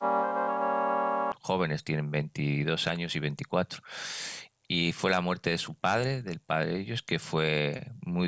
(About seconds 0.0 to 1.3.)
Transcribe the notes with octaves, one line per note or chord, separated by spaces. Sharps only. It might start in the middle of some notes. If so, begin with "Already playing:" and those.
Already playing: G3 A#3 C#4
C5
C5
C#5
C#5